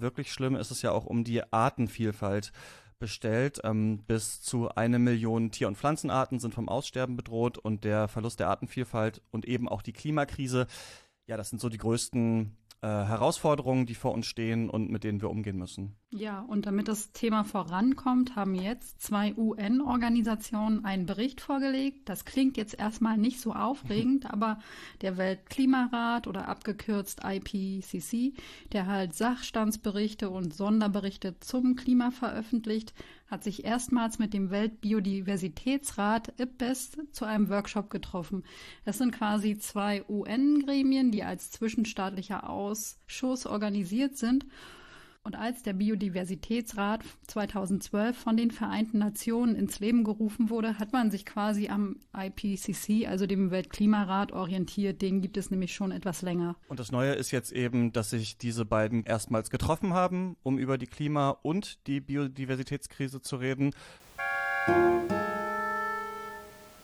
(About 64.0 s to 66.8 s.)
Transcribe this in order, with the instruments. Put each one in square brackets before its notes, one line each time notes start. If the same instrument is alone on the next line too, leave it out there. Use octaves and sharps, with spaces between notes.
[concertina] C#5 F5 G5
[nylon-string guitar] D#2 F4
[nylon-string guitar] G#3 [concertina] A4